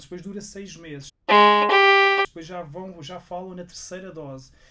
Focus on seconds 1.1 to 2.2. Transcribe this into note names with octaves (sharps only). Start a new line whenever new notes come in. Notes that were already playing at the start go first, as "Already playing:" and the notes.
G#3
G4